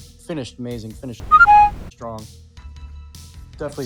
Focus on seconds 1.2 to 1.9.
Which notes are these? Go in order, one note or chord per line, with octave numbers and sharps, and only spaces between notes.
D#6
F6
G#5